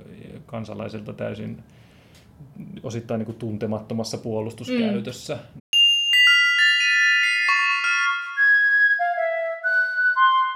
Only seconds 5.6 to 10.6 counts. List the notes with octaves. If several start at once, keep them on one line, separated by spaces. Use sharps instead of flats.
F7
B6
F6
A6
D#7
C7
C#6
F6
G#6
F5
E5
F#6
C6